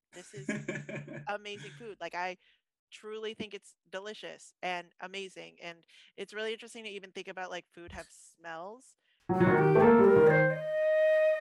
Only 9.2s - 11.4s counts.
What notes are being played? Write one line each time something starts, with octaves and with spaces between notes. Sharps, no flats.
F#3
F#4
F#3
D#3
G4
A3
A#3 A4
G3
A#4
D#3
D5
C5
D#5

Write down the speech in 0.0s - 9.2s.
This is amazing food. Like I truly think it's delicious and amazing. And it's really interesting to even think about like food have smells.